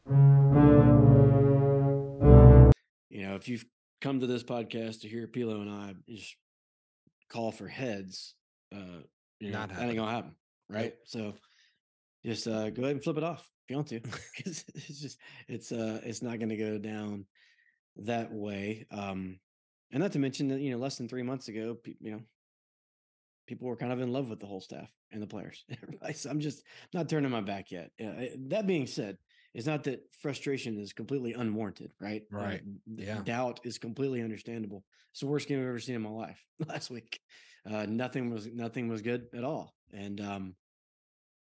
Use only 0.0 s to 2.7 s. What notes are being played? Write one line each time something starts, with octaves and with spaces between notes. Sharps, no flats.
C#3
C2 A#2 D3
C#3
C2 B2 D3